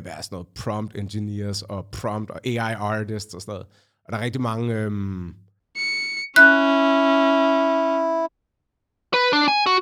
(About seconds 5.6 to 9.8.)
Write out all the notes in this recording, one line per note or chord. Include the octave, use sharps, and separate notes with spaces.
C#7
C#4 E4 F#6
B4
D4
G#5
F#4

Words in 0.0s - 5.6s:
være sådan noget prompt engineers og prompt og AI artists og sådan noget. Og der er rigtig mange, øhm,